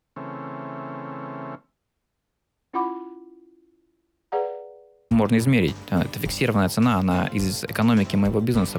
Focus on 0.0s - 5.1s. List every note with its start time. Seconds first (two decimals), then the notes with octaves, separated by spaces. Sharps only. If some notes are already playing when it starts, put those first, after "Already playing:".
0.16 C#3 E3 A3 C4 C#4
2.73 C#4 E4 F4 F#5 B5 D6
4.32 G#4 B4 D5 F5 F#5 A#5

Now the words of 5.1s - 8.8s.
можно измерить. Это фиксированная цена, она из экономики моего бизнеса